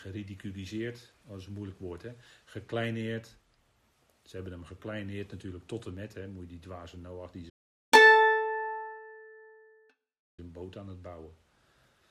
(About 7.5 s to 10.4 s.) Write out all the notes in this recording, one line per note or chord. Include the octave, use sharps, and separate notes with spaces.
A4 A5